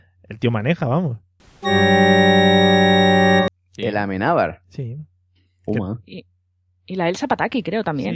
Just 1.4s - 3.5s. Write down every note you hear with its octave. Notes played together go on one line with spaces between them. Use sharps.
G2 F#3 G3 G4 C#5 A#6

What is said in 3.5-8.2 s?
Sí. El Amenábar. Sí. Uma. Y la Elsa Pataki, creo también.